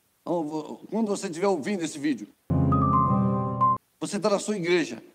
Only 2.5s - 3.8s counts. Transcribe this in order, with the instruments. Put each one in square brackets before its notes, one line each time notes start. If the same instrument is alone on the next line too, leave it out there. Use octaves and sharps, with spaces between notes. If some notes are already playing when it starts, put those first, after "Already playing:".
Already playing: [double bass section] F2 C#3 E3 G#3 C4
[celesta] D#6
D6
C6
[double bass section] B2 G3 C4
[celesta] C6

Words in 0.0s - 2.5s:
Então, quando você estiver ouvindo esse vídeo,